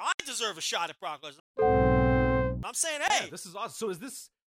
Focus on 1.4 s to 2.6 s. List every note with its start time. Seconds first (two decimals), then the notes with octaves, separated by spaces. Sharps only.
1.59 B1 G#2 C4 A4 C5 F#5